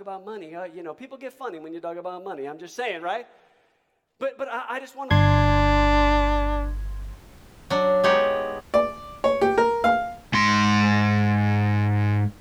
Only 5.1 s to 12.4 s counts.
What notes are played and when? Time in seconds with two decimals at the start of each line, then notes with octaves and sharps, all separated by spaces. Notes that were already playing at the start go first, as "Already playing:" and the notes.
5.11 G1 D4 C6 G#6
7.70 F#3 D4
8.03 G#3 B3 D#4 G4 C#5
8.74 D5
9.24 C#5
9.41 G4
9.58 A#4
9.84 F5
10.34 G#2 C6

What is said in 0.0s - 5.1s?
about money. Uh, you know, people get funny when you talk about money. I'm just saying, right? But, but I, I just want